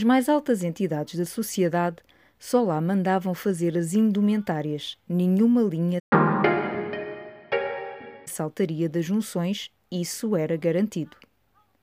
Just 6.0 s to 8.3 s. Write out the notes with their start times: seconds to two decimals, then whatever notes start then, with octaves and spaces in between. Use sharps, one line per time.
6.12 D#3 F3 G3 G#3 A#3
6.44 D#4 F4 F#4 G#4 D5 D#5
6.93 D#5
7.52 G4 A#4 C#5 G#5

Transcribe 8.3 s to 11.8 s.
saltaria das junções, isso era garantido.